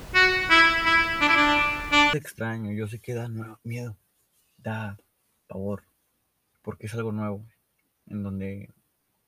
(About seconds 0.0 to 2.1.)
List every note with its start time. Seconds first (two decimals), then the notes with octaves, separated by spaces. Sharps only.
0.15 F#4
0.50 E4
0.85 E4
1.21 D4
1.29 E4
1.37 D4
1.92 D4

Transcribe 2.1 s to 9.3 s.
extraño, yo sé que da miedo, da pavor, porque es algo nuevo, en donde